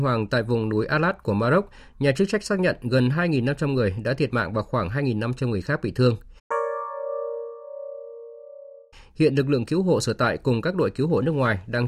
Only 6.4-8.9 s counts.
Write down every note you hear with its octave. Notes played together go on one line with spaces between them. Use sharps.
A#4 C#5 D5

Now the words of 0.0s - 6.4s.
hoàng tại vùng núi Alat của Maroc, nhà chức trách xác nhận gần 2.500 người đã thiệt mạng và khoảng 2.500 người khác bị thương.